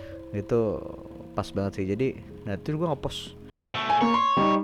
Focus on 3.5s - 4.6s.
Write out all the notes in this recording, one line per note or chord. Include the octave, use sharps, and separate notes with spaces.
B2 A3
G#5
A#3 C#5
C6
G3 D#4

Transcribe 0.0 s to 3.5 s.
Itu pas banget sih. Jadi nah terus gue ngepost.